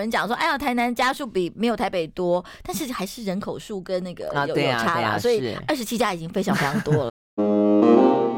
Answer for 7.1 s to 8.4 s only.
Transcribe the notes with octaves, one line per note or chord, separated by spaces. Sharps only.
G#2
A#2
C3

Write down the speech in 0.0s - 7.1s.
人讲说，哎呀，台南家数比没有台北多，但是还是人口数跟那个有、啊、有差啦，所以二十七家已经非常非常多了。